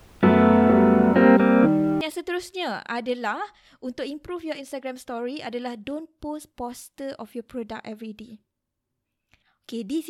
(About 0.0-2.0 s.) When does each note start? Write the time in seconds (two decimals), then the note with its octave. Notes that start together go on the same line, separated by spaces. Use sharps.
0.23 F#2 A3 B3
0.69 G3
1.16 G3 A#3 C4
1.40 A#3 C4
1.62 D#3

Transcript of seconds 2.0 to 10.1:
yang seterusnya adalah untuk improve your Instagram story adalah don't post poster of your product every day. Okay, this